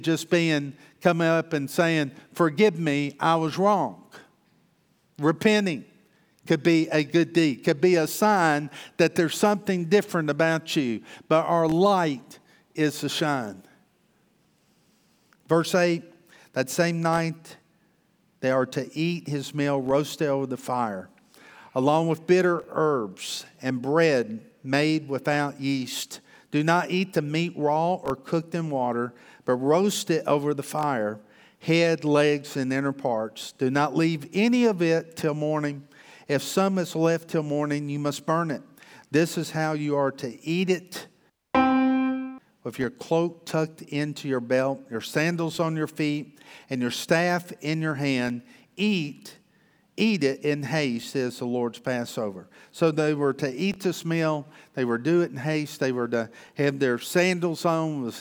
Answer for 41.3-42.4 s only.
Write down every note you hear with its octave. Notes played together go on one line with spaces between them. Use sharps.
C4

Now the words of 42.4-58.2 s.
with your cloak tucked into your belt, your sandals on your feet, and your staff in your hand. Eat, eat it in haste, says the Lord's Passover. So they were to eat this meal. They were to do it in haste. They were to have their sandals on. It was